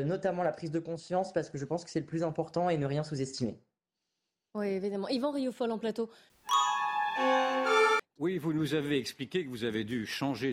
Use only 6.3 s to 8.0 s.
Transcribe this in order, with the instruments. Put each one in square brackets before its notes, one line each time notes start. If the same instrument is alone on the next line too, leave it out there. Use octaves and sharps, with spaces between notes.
[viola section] G#5 A5 [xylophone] B5 C#6 D#6
[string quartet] C4 F#4
[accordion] A4 F6 [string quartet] D6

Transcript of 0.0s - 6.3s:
notamment la prise de conscience parce que je pense que c'est le plus important et ne rien sous-estimer. Oui, évidemment. Yvan Rioufol en plateau.